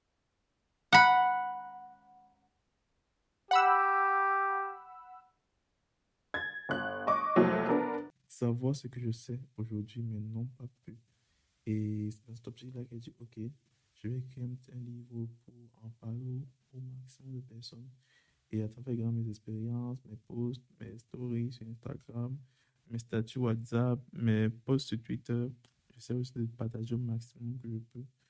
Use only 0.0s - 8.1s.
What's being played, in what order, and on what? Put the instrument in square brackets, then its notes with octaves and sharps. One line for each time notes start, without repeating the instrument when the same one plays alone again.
[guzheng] F#5 B5
[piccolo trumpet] G4 [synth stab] F#5 B5 E6
[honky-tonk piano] G#6 A6
G1 F#6
D#5 C#6 D6
C2 F2 A2 C3 F#3 A#3
B3 D4 A#4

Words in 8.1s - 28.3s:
savoir ce que je sais aujourd'hui, mais non pas pu. Et c'est dans cet objectif-là qu'elle dit, OK, je vais écrire un, livre pour en parler au, maximum de personnes. Et à travers mes expériences, mes posts, mes stories sur Instagram, mes statuts WhatsApp, mes posts sur Twitter, j'essaie aussi de partager au maximum que je peux,